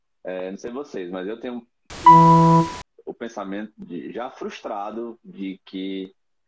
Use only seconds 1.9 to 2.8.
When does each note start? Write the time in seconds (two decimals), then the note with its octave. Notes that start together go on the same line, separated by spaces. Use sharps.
2.06 E3 B5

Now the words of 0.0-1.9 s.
é, não sei vocês, mas eu tenho